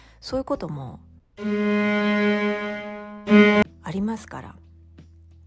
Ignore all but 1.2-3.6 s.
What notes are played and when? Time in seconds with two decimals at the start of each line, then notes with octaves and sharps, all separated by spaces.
1.43 G#3
3.28 G#3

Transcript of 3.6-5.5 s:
ありますから。